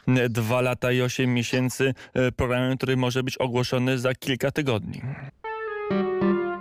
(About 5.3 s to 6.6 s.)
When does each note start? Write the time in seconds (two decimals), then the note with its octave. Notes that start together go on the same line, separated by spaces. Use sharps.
5.44 A4
5.68 G#4
5.90 G3 F#4
6.21 G3 F4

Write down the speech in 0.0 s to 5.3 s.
dwa lata i 8 miesięcy e, programem, który może być ogłoszony za kilka tygodni?